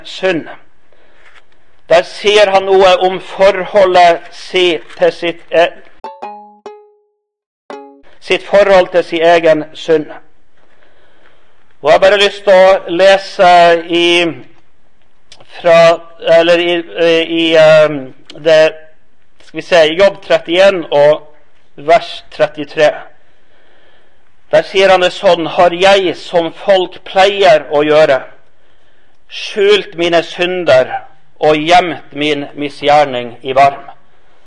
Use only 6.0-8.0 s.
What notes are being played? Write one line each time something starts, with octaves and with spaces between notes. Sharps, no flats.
C#5 A5
G#3 G#5 A#5
G#4
C#4 G#4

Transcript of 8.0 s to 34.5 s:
sitt forhold til sin egen synd. Og Jeg har bare lyst til å lese i, fra, i, i um, det skal vi se, Jobb 31 og vers 33. Der sier han det sånn Har jeg, som folk pleier å gjøre, skjult mine synder og gjemt min misgjerning i varm?